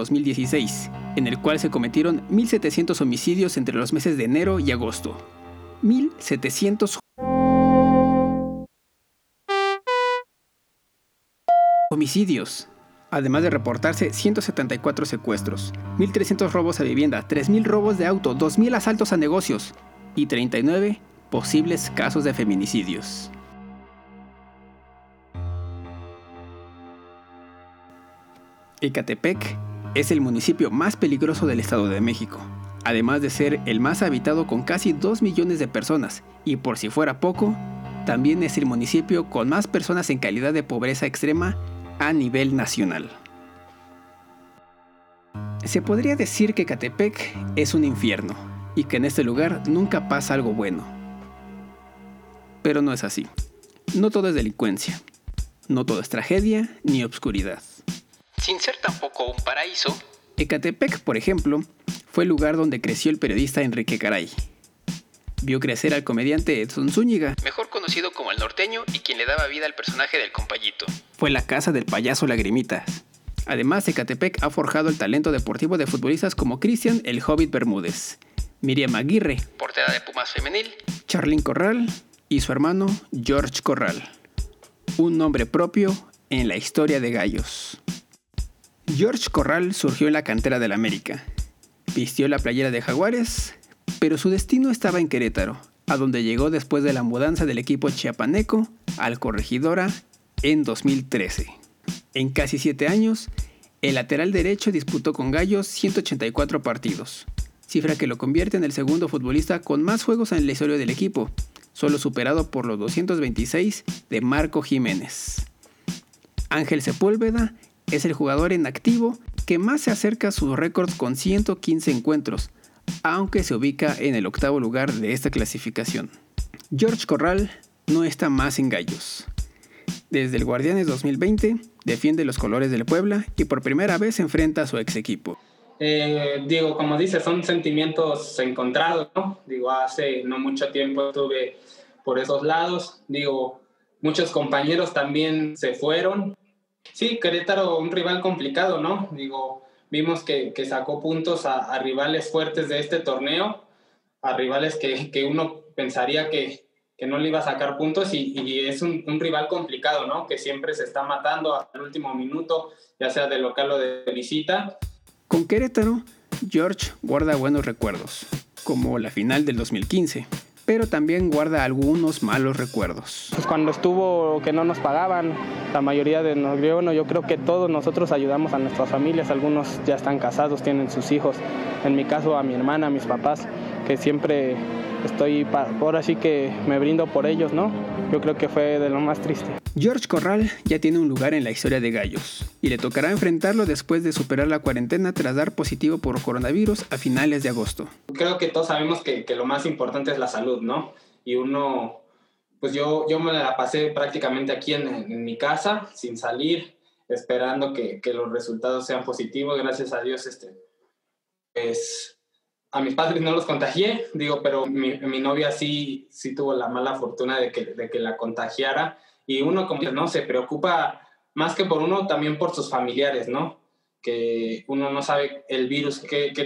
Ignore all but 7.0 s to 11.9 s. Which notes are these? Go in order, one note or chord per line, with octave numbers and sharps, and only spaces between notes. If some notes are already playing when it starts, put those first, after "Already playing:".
F1 C4
G4
B4
F5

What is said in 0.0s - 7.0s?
2016, en el cual se cometieron 1.700 homicidios entre los meses de enero y agosto. 1.700